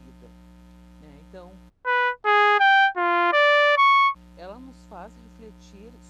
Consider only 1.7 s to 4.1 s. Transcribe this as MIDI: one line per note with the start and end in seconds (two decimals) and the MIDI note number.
1.86 2.10 71
2.25 2.55 68
2.60 2.88 79
2.97 3.28 65
3.33 3.73 74
3.77 4.09 85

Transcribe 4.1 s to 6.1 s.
ela nos faz refletir